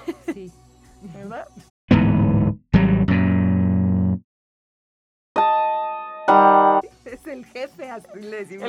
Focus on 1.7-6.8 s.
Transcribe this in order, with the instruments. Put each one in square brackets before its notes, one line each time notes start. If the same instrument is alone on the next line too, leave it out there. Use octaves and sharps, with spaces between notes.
[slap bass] D1 G#2 E3 B3
G#1 F#3 G3
F#2 A#2
[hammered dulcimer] D#5 A5
D#3 G3 F#5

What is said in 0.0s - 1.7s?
sí. ¿verdad?